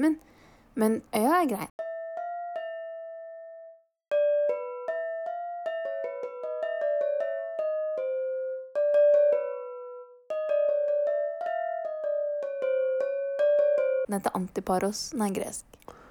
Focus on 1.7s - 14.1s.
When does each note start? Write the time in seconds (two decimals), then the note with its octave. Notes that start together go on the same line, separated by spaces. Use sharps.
1.79 E5
2.17 F5
2.56 E5
4.11 D5
4.49 B4
4.88 E5
5.26 F5
5.66 E5
5.85 C#5
6.04 B4
6.23 B4
6.43 D#5
6.63 E5
6.81 D5
7.01 C#5
7.20 E5
7.59 D#5
7.98 C5
8.75 D5
8.94 D5
9.14 C#5
9.33 B4
10.30 D#5
10.49 D5
10.69 C#5
10.88 D5
11.07 E5
11.41 F5
11.46 E5
11.85 D#5
12.04 D5
12.43 C#5
12.62 C5
13.01 C#5
13.39 D5
13.59 C#5
13.78 C5